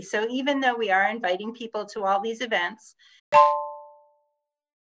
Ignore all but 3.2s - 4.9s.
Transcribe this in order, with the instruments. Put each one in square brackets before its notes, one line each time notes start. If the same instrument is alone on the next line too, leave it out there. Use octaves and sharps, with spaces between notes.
[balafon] D5 A5 C6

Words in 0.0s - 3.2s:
So even though we are inviting people to all these events,